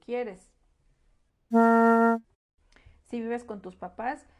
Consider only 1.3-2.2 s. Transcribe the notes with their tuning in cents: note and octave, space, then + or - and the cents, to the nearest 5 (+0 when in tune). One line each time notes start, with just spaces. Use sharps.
A#3 -25